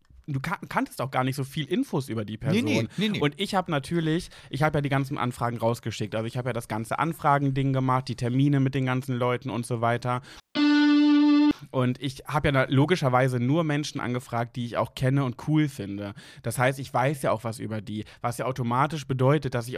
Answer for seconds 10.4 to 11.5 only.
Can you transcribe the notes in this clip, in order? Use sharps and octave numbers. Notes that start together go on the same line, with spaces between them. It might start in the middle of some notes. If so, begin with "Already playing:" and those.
D4